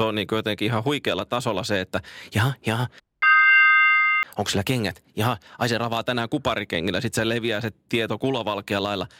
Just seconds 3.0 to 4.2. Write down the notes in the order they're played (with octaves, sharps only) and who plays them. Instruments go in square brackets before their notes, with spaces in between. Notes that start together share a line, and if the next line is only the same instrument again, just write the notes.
[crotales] D#6 G6 C7